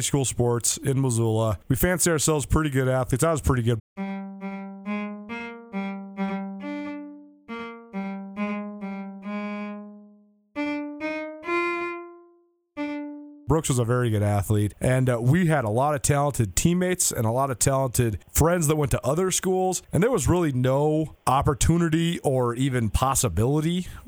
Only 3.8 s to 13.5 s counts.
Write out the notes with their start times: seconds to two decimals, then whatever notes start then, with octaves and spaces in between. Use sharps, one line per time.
3.97 G3
4.42 G3
4.86 G#3
5.30 A#3
5.73 G3
6.17 G3
6.61 D4
7.49 A#3
7.93 G3
8.37 G#3
8.82 G3
9.25 G#3
10.56 D4
11.01 D#4
11.45 F4
12.77 D4